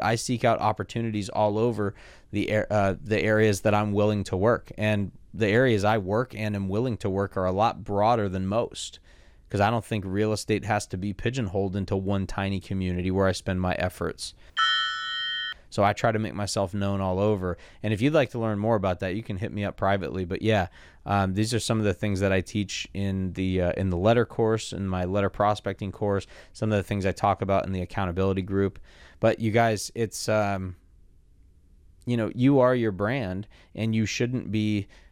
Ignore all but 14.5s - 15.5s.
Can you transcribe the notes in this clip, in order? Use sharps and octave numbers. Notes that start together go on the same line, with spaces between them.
E6 F#6 A6 A#6 G7